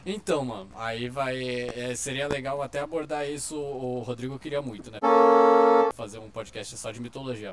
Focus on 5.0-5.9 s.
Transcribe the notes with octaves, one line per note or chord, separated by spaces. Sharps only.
A#3 C#4 A4